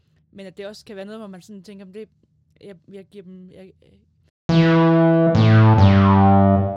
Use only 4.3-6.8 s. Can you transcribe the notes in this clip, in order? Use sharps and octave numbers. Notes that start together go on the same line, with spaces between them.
E3
A2
G2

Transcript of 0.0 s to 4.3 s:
Men at det også kan være noget, hvor man sådan tænker, det, jeg, jeg giver dem, jeg, jeg